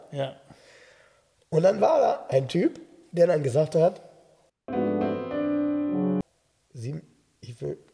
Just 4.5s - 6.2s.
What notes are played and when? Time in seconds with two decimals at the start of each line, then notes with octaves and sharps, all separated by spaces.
4.68 C4
4.71 G#2 F3 A3 B3 D4 F#4
5.01 C4
5.31 D4
5.89 C#3 F#3